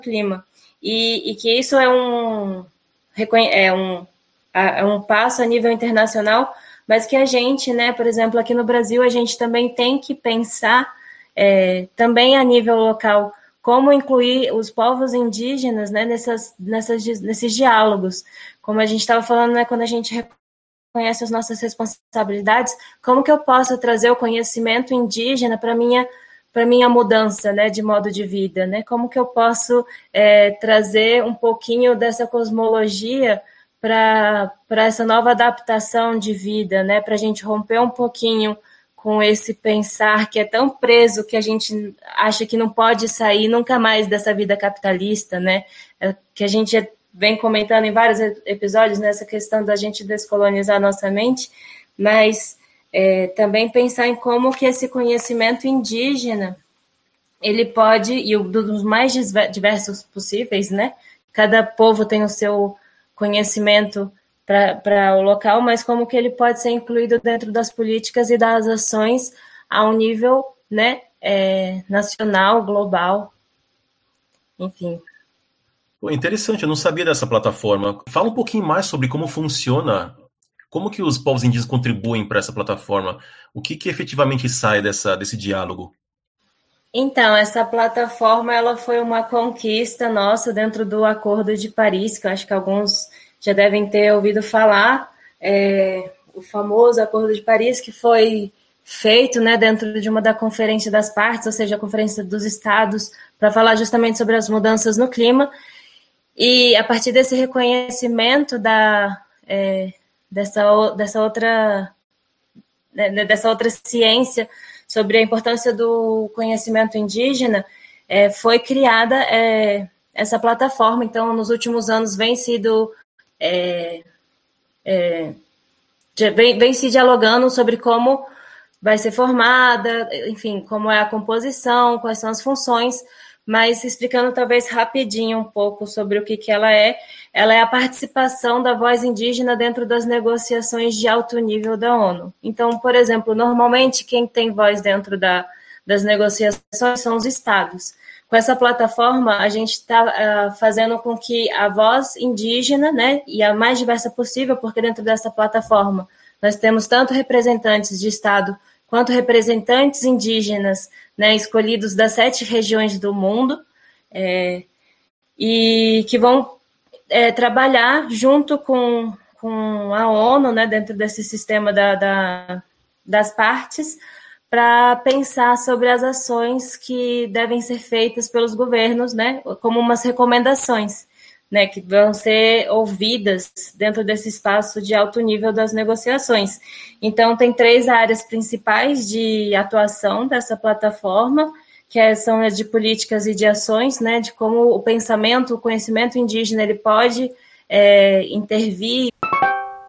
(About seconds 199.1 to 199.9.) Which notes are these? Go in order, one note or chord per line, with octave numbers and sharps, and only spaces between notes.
E6
C#6
G5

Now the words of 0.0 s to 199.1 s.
clima. E, e que isso é um, é, um, é um passo a nível internacional, mas que a gente, né, por exemplo, aqui no Brasil, a gente também tem que pensar é, também a nível local como incluir os povos indígenas né, nessas, nessas, nesses diálogos. Como a gente estava falando, né, quando a gente reconhece as nossas responsabilidades, como que eu posso trazer o conhecimento indígena para minha para minha mudança, né, de modo de vida, né? Como que eu posso é, trazer um pouquinho dessa cosmologia para essa nova adaptação de vida, né? Para a gente romper um pouquinho com esse pensar que é tão preso que a gente acha que não pode sair nunca mais dessa vida capitalista, né? É, que a gente vem comentando em vários episódios nessa questão da gente descolonizar nossa mente, mas é, também pensar em como que esse conhecimento indígena ele pode e dos mais diversos possíveis, né? Cada povo tem o seu conhecimento para o local, mas como que ele pode ser incluído dentro das políticas e das ações a um nível né, é, nacional, global, enfim. Pô, interessante, eu não sabia dessa plataforma. Fala um pouquinho mais sobre como funciona, como que os povos indígenas contribuem para essa plataforma, o que, que efetivamente sai dessa, desse diálogo? Então, essa plataforma ela foi uma conquista nossa dentro do Acordo de Paris, que eu acho que alguns já devem ter ouvido falar, é, o famoso Acordo de Paris, que foi feito né, dentro de uma da Conferência das Partes, ou seja, a Conferência dos Estados, para falar justamente sobre as mudanças no clima. E a partir desse reconhecimento da, é, dessa, dessa, outra, né, né, dessa outra ciência sobre a importância do conhecimento indígena, é, foi criada é, essa plataforma. Então, nos últimos anos, vem sido é, é, vem, vem se dialogando sobre como vai ser formada, enfim, como é a composição, quais são as funções, mas explicando talvez rapidinho um pouco sobre o que, que ela é. Ela é a participação da voz indígena dentro das negociações de alto nível da ONU. Então, por exemplo, normalmente quem tem voz dentro da, das negociações são os estados. Com essa plataforma, a gente está uh, ah, fazendo com que a voz indígena, né, e a mais diversa possível, porque dentro dessa plataforma nós temos tanto representantes de Estado quanto representantes indígenas, né, escolhidos das sete regiões do mundo, é, e que vão é, trabalhar junto com, com a ONU, né, dentro desse sistema da, da das partes, para pensar sobre as ações que devem ser feitas pelos governos, né, como umas recomendações, né, que vão ser ouvidas dentro desse espaço de alto nível das negociações. Então, tem três áreas principais de atuação dessa plataforma, que é, são as de políticas e de ações, né, de como o pensamento, o conhecimento indígena, ele pode é, intervir